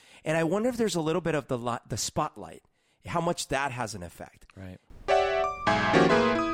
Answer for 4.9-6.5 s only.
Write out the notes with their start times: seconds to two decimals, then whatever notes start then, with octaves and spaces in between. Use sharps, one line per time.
5.08 G4 C#5 D5 E5 F#5
5.44 D6
5.66 B1 G#2 E5 G#5 G6 G#6
5.93 D#3 F3 A#3 C#4 F#4 G4
6.09 A2 A#3 G#4 B4 E5 C6
6.35 E4 D#6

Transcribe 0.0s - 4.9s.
And I wonder if there's a little bit of the the spotlight, how much that has an effect. Right.